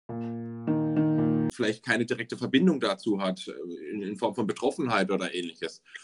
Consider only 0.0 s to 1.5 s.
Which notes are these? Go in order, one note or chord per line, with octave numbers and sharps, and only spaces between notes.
A#2
D#3
D#3
A#2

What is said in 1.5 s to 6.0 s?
vielleicht keine direkte Verbindung dazu hat, äh, in, in Form von Betroffenheit oder ähnliches.